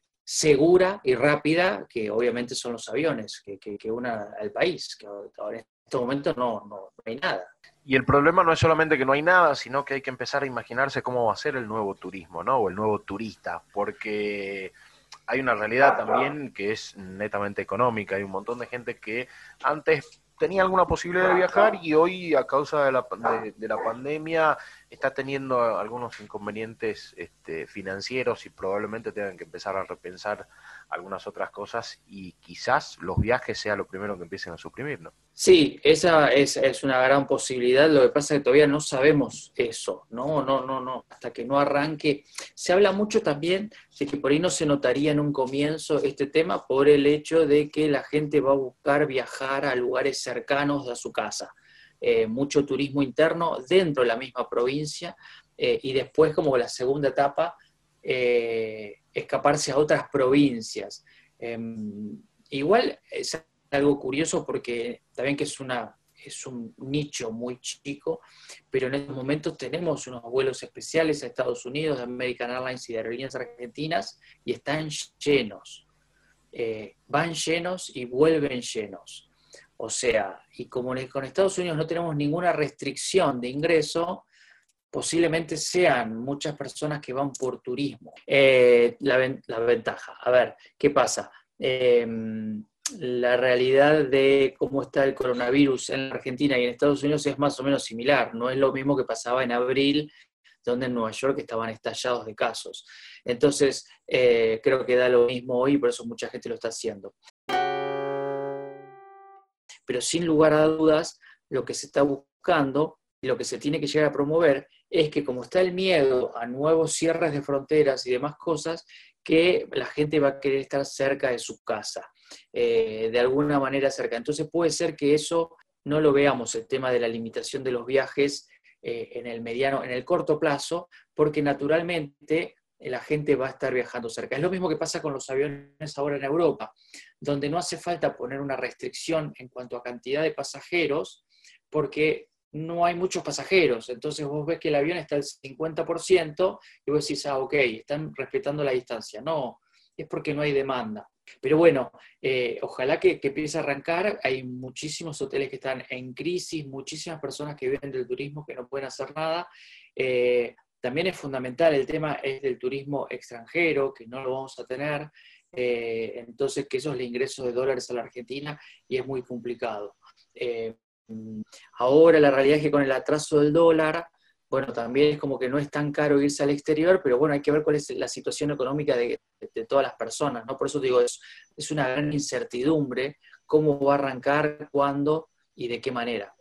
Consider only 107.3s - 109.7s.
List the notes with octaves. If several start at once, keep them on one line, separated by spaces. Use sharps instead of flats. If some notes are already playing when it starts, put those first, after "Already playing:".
C#3 F#4 G4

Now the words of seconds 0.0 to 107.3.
segura y rápida, que obviamente son los aviones, que, que, una al país, que ahora este momento no, no, hay nada. Y el problema no es solamente que no hay nada, sino que hay que empezar a imaginarse cómo va a ser el nuevo turismo, ¿no? O el nuevo turista, porque hay una realidad también que es netamente económica. Hay un montón de gente que antes tenía alguna posibilidad de viajar y hoy a causa de la, de, la pandemia está teniendo algunos inconvenientes este, financieros y probablemente tengan que empezar a repensar algunas otras cosas y quizás los viajes sea lo primero que empiecen a suprimir, ¿no? Sí, esa es, es, una gran posibilidad. Lo que pasa es que todavía no sabemos eso, no, no, no, no, hasta que no arranque. Se habla mucho también de que por ahí no se notaría en un comienzo este tema por el hecho de que la gente va a buscar viajar a lugares cercanos a su casa. Eh, mucho turismo interno dentro de la misma provincia eh, y después como la segunda etapa eh, escaparse a otras provincias. Em, igual es algo curioso porque también que es, una, es un nicho muy chico, pero en estos momentos tenemos unos vuelos especiales a Estados Unidos, de American Airlines y de aerolíneas argentinas, y están llenos. Van llenos y vuelven llenos. O sea, y como con Estados Unidos no tenemos ninguna restricción de ingreso, posiblemente sean muchas personas que van por turismo. Eh, la, ventaja, a ver, ¿qué pasa? Em, la realidad de cómo está el coronavirus en Argentina y en Estados Unidos es más o menos similar, no es lo mismo que pasaba en abril, donde en Nueva York estaban estallados de casos. Entonces, eh, creo que da lo mismo hoy, por eso mucha gente lo está haciendo.